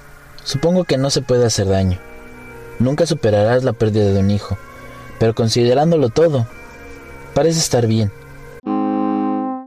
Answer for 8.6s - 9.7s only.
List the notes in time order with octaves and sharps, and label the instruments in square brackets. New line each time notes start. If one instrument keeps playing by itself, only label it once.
[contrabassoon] G#2 [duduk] C4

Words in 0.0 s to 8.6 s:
Supongo que no se puede hacer daño. Nunca superarás la pérdida de un hijo, pero considerándolo todo, parece estar bien.